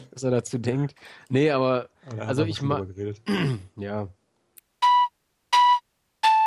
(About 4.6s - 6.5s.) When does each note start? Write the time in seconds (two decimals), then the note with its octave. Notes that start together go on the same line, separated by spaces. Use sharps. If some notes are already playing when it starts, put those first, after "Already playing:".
4.82 B5
5.53 B5
6.23 A5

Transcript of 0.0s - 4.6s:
was er dazu denkt. Nee, aber, aber also ich mag. ja.